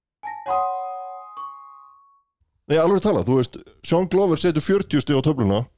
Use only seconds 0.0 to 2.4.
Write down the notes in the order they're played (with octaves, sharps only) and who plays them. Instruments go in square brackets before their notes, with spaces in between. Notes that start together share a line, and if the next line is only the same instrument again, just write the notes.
[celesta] G#5 A5 A#6
[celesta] C#5 F#5 B5 [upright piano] G#5 C6 D#6
[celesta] C#6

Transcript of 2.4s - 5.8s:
nei alveg tala, þú veist Sean Glover setur 40 stíð á töfluna.